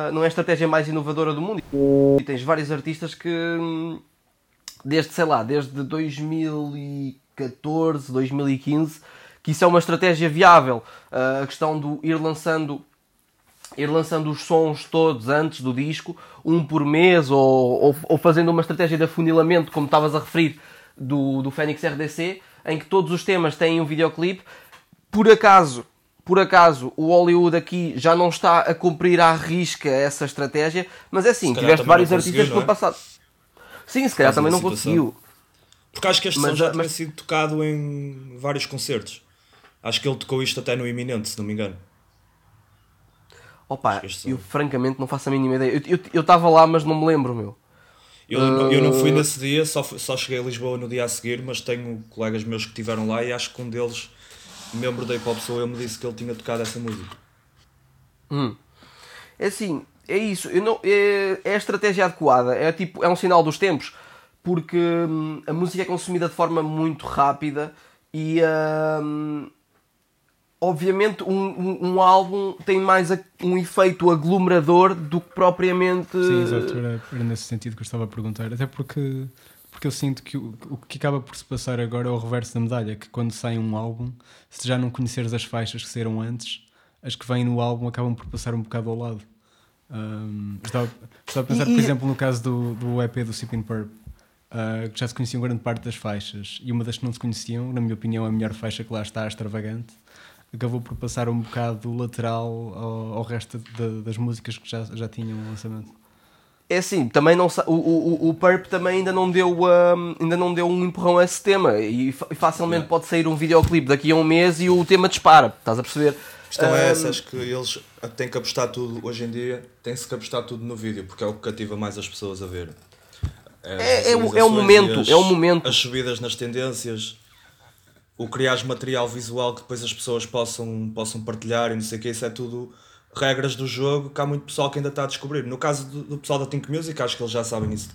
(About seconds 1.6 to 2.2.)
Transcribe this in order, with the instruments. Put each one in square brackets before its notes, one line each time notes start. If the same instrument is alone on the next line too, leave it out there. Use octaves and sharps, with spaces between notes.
[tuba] C#3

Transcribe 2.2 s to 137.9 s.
E tens vários artistas que. Hum, desde, sei lá, desde 2000 e 2014, 2015, que isso é uma estratégia viável. Uh, a questão do ir lançando ir lançando os sons todos antes do disco, um por mês, ou, ou, ou fazendo uma estratégia de afunilamento, como estavas a referir, do, do Fênix RDC, em que todos os temas têm um videoclipe. Por acaso, por acaso, o Hollywood aqui já não está a cumprir à risca essa estratégia, mas é assim, tiveste vários artistas é? passado. Sim, se calhar também não conseguiu. Porque acho que este mas, som já mas... tinha sido tocado em vários concertos. Acho que ele tocou isto até no Iminente, se não me engano. Opa, eu francamente não faço a mínima ideia. Eu estava lá, mas não me lembro, meu. Eu, uh... eu não fui uh, nesse dia, só, só cheguei a Lisboa no dia a seguir, mas tenho colegas meus que estiveram lá e acho que um deles, membro da Hip Hop Soul, me disse que ele tinha tocado essa música. Hum. É assim, é isso. Eu não, é, é a estratégia adequada. É, tipo, é um sinal dos tempos porque hum, a música é consumida de forma muito rápida e hum, obviamente um, um, um, álbum tem mais um efeito aglomerador do que propriamente. Sim, exato, era, era, nesse sentido que eu estava a perguntar, até porque, porque eu sinto que o, o que acaba por se passar agora é o reverso da medalha, que quando sai um álbum, se já não conheceres as faixas que saíram antes, as que vêm no álbum acabam por passar um bocado ao lado. Um, estava, estava a pensar, por exemplo, no caso do, do EP do Sipping Purp, uh, que já se conheciam grande parte das faixas, e uma das que não se conheciam, na minha opinião, a melhor faixa que lá está, extravagante, acabou por passar um bocado lateral ao, ao resto de, das músicas que já, já tinham lançamento. É assim, também não o, o, o Purp também ainda não deu um, ainda não deu um empurrão a esse tema e, facilmente pode sair um videoclipe daqui a um mês e o tema dispara, estás a perceber? A questão um, é essa, acho que eles têm que apostar tudo hoje em dia, tem-se que apostar tudo no vídeo, porque é o que cativa mais as pessoas a ver. É, é, o, é o momento, as, é o momento. As subidas nas tendências, o criar material visual que depois as pessoas possam, possam partilhar e não sei o que, isso é tudo regras do jogo que há muito pessoal que ainda está a descobrir. No caso do, do pessoal da Think Music, acho que eles já sabem isso de